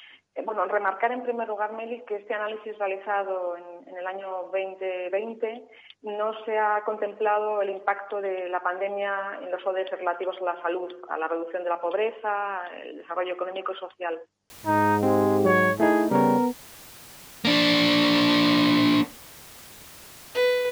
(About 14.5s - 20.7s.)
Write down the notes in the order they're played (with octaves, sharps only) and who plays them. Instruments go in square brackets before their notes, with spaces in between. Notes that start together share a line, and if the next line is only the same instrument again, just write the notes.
[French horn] G#2 [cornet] D#4
[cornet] G#3 [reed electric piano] C4 [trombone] G4
[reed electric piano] F#3 [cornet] C#5
[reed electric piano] A3 D#4 [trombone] E4 [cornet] G#4
[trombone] C#3 [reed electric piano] G3 C#5 [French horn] B3 [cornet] A#4
[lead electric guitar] A#3 D4
[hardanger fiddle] B4